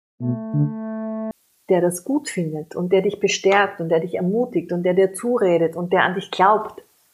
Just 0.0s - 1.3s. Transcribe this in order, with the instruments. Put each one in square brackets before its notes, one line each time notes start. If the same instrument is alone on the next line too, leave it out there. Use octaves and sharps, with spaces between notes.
[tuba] B2 [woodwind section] A3
[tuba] D3